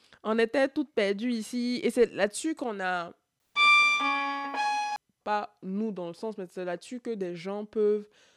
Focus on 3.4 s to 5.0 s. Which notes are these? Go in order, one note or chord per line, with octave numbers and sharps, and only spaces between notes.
D6
C#4
G#5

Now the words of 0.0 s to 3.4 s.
on était toutes perdues ici. Et c'est là-dessus qu'on a,